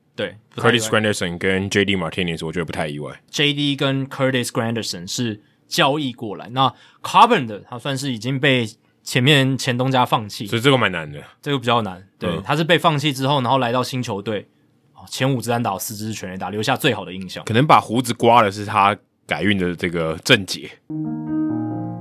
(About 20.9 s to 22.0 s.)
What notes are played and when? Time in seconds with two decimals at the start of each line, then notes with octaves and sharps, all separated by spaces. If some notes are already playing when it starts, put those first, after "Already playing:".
Already playing: D#3
21.04 A#3
21.27 D#4
21.49 A#2
21.71 F3